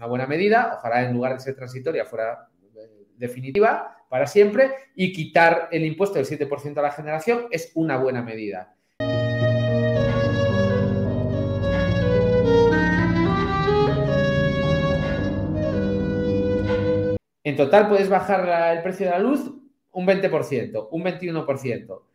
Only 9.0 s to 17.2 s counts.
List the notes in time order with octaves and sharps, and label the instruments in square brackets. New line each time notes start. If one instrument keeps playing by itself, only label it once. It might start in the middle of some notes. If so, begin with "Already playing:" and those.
Already playing: [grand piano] A#2 A#3 C#4 [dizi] D#5
[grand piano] A#2
A#2
A#3
[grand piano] G1 [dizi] C#5
[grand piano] G2
G3
[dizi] B4
[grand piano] G1 [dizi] C#5
[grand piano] G1 [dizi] D#5
[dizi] D#5
[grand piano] G2 [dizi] C#5
[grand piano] A#1 [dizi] C#5
[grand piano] A#2
[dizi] B4
[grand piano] G#3
[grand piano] C#4 [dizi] A#4
[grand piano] A#1 [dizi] D#4
[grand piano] A#2 [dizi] E4
[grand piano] E1 [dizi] G4
[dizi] G4
[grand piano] D#2
[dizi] G#4
[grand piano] C#3
[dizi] D#5
D#5
[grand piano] G3 [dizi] C#5
[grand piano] E1
D#2
G#1
G2
D#3
[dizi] D#5
C#5
[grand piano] G3 [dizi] B4
[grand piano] G#1
G2
G#2
D#3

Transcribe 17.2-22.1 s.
En total puedes bajar el precio de la luz un 20%, un 21%.